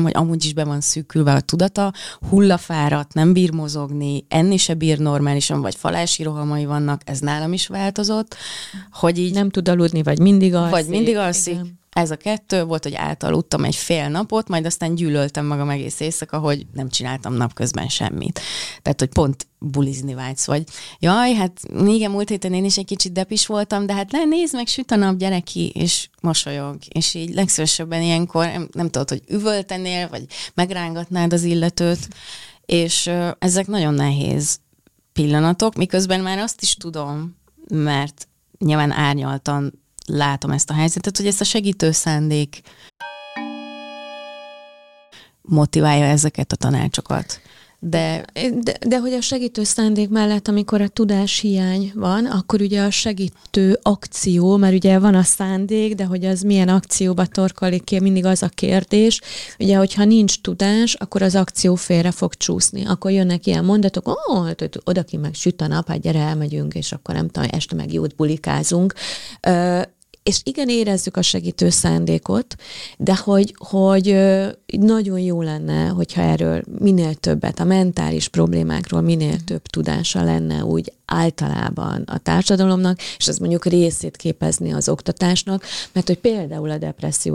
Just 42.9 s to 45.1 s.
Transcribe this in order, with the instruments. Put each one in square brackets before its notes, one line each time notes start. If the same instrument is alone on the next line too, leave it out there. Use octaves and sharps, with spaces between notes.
[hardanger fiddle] D5 G#5 [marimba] A#5 G6
[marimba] A#3 D4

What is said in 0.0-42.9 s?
Hogy amúgy is be van szűkülve a tudata, hullafáradt, nem bír mozogni, enni se bír normálisan, vagy falási rohamai vannak, ez nálam is változott, hogy így... Nem tud aludni, vagy mindig alszik. Vagy mindig alszik. Igen. Ez a kettő volt, hogy átaludtam egy fél napot, majd aztán gyűlöltem magam egész éjszaka, hogy nem csináltam napközben semmit. Tehát, hogy pont bulizni vágysz, vagy jaj, hát igen, múlt héten én is egy kicsit depis voltam, de hát le, nézd meg, süt a nap, gyere ki, és mosolyog. És így legszívesebben ilyenkor nem, nem tudod, hogy üvöltenél, vagy megrángatnád az illetőt, és ö, ezek nagyon nehéz pillanatok, miközben már azt is tudom, mert nyilván árnyaltan látom ezt a helyzetet, hogy ezt a segítő szándék